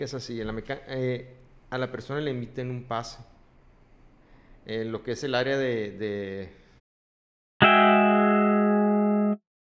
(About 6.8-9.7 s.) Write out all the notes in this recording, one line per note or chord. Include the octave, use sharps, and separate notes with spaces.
G#3 F#4 G#4 E5 G5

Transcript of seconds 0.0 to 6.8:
es así, la eh, a la persona le emiten un pase. En lo que es el área de, de-